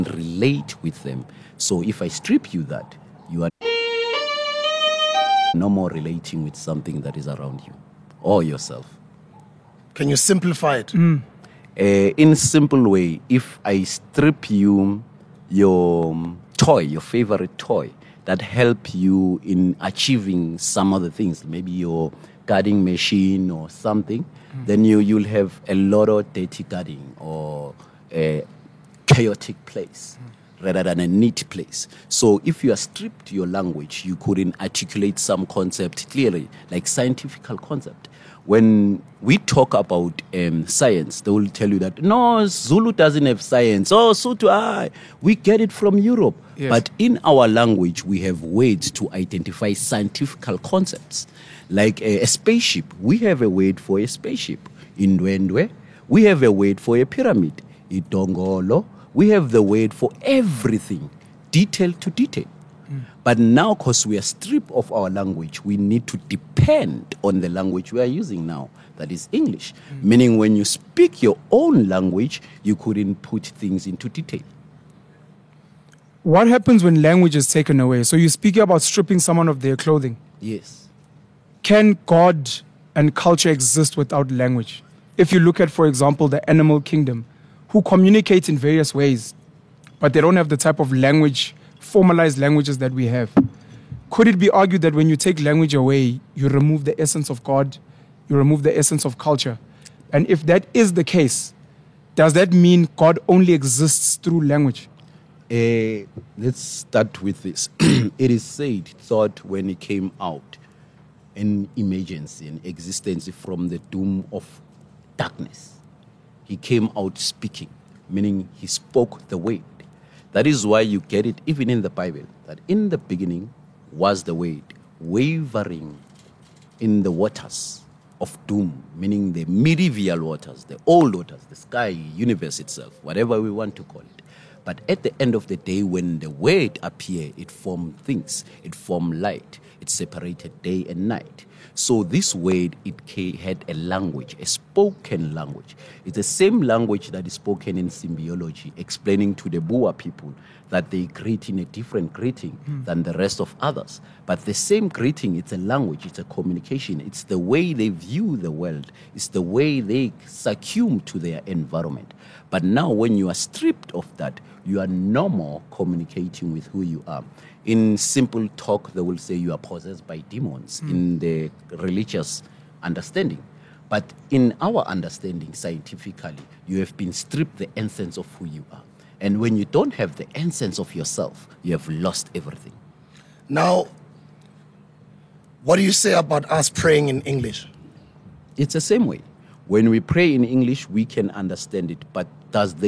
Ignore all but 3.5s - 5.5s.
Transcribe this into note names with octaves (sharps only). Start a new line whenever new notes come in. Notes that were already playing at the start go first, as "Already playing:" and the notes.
A#4
D5
D#5
G5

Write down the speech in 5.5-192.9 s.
no more relating with something that is around you or yourself. Can you simplify it? Uh, in simple way, if I strip you your um, toy, your favorite toy, that help you in achieving some other things, maybe your gardening machine or something, then you you'll have a lot of dirty gardening or a chaotic place rather than a neat place. So if you are stripped your language, you couldn't articulate some concept clearly, like scientific concept. When we talk about um, science, they will tell you that no, Zulu doesn't have science. Oh, so do I. We get it from Europe. Yes. But in our language, we have words to identify scientific concepts. Like a, a spaceship, we have a word for a spaceship. In Ndwendwe, we have a word for a pyramid. Idongolo, we have the word for everything, detail to detail. But now, because we are stripped of our language, we need to depend on the language we are using now, that is English. Mm. Meaning, when you speak your own language, you couldn't put things into detail. What happens when language is taken away? So you're speaking about stripping someone of their clothing. Yes. Can God and culture exist without language? If you look at, for example, the animal kingdom, who communicate in various ways, but they don't have the type of language, formalized languages that we have. Could it be argued that when you take language away, you remove the essence of God, you remove the essence of culture? And if that is the case, does that mean God only exists through language? Uh, let's start with this. it is said, thought when he came out, an emergency, an existence from the doom of darkness. He came out speaking, meaning he spoke the word. That is why you get it even in the Bible, that in the beginning was the word, wavering in the waters of doom, meaning the medieval waters, the old waters, the sky, universe itself, whatever we want to call it. But at the end of the day, when the word appeared, it formed things, it formed light, it separated day and night. So this word, it had a language, a spoken language. It's the same language that is spoken in symbiology, explaining to the Boer people that they greet in a different greeting hmm. than the rest of others. But the same greeting, it's a language, it's a communication, it's the way they view the world, it's the way they succumb to their environment. But now, when you are stripped of that, you are no more communicating with who you are. In simple talk, they will say you are possessed by demons hmm. in the religious understanding. But in our understanding, scientifically, you have been stripped the essence of who you are. And when you don't have the essence of yourself, you have lost everything. Now, what do you say about us praying in English? It's the same way. When we pray in English, we can understand it, but does the